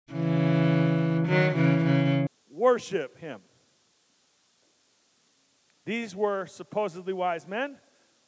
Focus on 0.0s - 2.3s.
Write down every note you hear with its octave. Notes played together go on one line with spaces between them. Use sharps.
C#3 E3
D#3 F#3
C#3 E3
C#3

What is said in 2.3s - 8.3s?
worship him. These were supposedly wise men,